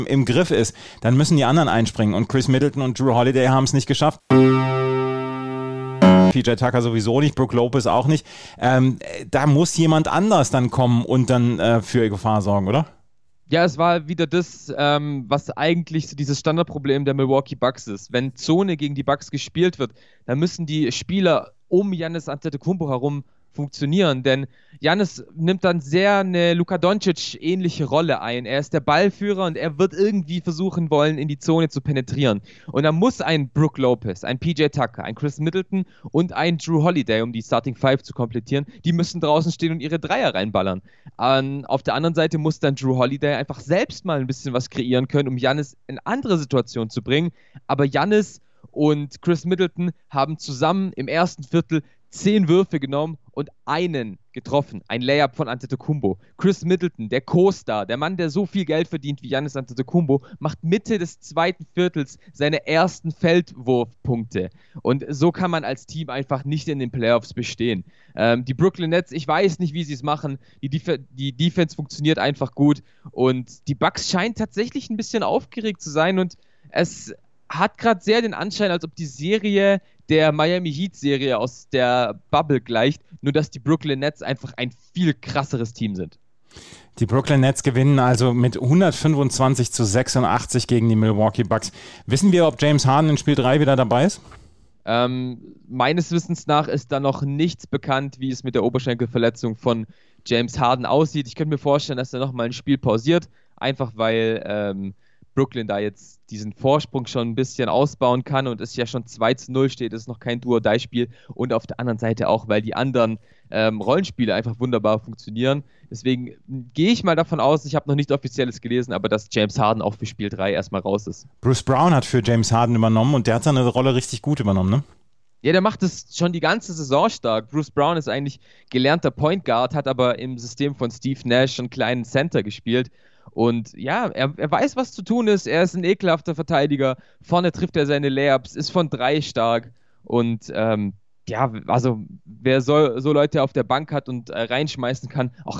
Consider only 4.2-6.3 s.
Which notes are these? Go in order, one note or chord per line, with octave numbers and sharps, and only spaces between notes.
C3
F#2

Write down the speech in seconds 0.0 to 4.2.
im Griff ist, dann müssen die anderen einspringen. Und Chris Middleton und Drew Holiday haben es nicht geschafft.